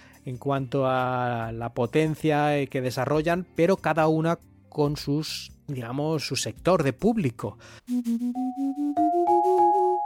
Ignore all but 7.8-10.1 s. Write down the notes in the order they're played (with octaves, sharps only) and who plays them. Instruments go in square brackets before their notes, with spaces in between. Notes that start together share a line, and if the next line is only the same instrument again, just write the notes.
[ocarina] B3
A#3
B3
[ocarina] C4 [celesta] F#5
[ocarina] C#4
D4
[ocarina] D#4 [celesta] F5
[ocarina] F4
[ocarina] F4 [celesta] G#5
[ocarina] F#4
[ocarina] F4 [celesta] G#5
[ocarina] G4
F#4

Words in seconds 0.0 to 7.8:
en cuanto a la potencia que desarrollan, pero cada una con sus, digamos, su sector de público.